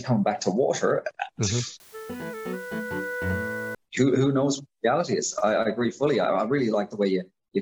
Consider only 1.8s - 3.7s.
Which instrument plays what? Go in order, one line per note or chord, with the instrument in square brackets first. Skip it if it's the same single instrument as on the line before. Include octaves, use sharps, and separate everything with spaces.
[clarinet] A4
[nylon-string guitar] B3 [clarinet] B4
[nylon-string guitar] E3 A3
[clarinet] A4
[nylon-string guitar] F#3 B3
[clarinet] B4
[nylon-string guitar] E3 A3
D3 F#3
F#2
A2